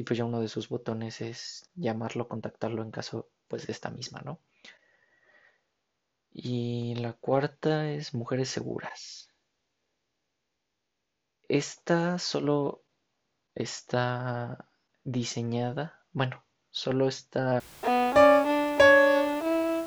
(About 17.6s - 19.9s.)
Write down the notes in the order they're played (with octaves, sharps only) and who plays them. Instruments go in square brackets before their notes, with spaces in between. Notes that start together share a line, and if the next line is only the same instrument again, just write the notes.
[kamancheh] B3
[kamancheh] C#4 [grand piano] D5
[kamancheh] D4
[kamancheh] D4 [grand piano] C#5
[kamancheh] E4